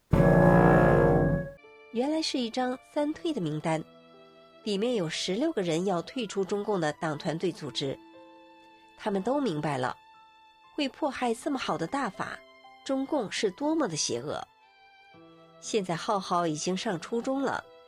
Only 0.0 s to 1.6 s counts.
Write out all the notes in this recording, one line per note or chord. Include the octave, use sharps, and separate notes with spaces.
F1 A#1 D3 E3 C#5